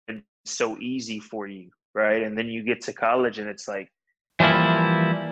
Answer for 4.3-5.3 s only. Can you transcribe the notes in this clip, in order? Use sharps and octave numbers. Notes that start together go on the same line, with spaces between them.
E3 F3 G3 A#3 E4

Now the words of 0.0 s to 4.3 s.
so easy for you right? And then you get to college and it's like,